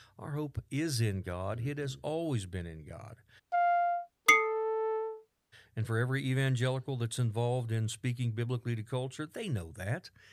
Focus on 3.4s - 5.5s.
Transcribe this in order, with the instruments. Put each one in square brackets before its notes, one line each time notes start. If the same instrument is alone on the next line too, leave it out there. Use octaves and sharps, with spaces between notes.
[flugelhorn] F5
[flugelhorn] A4 [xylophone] D#6 C7 C#7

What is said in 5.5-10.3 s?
And for every evangelical that's involved in speaking biblically to culture, they know that.